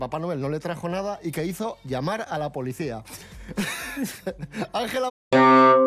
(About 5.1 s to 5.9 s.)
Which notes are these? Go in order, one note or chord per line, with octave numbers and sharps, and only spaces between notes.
C3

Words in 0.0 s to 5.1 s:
Papá Noel no le trajo nada y que hizo llamar a la policía. Ángela